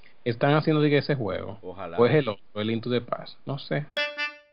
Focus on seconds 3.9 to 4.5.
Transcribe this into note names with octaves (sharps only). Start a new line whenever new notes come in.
D4 D5
D4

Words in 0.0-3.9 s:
están haciendo diga, ese juego. Ojalá. O es el otro, el Into the Past, no sé.